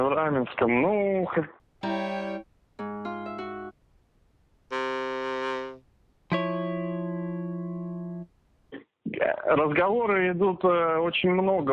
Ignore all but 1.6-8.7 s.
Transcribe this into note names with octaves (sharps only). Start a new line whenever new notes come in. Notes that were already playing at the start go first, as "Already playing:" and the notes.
G3 E4 C#5 G5 A#5
G#2
F4
E5
F#4
C3
F3 E4 C#5